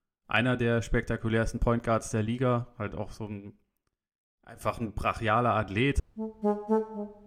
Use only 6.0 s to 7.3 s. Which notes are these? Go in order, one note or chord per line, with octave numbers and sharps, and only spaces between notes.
A3
G#3
A3
G#3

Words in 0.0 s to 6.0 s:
einer der spektakulärsten Point Guards der Liga, halt auch so ein einfach ein brachialer Athlet.